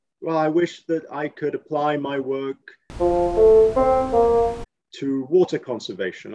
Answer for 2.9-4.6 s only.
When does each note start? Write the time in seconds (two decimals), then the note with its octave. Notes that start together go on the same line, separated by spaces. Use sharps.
3.00 F3
3.37 A3
3.76 C4
4.13 A#3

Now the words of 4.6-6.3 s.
to water conservation.